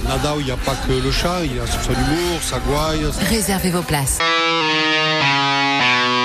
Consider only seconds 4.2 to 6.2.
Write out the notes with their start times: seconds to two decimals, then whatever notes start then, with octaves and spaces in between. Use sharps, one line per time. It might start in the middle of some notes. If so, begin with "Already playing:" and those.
Already playing: E3
4.61 D#3
5.21 C#3
5.81 B2